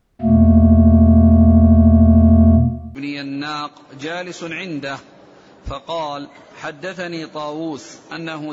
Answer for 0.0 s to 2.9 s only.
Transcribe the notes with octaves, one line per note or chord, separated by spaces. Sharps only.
E2 B2 A3 A#3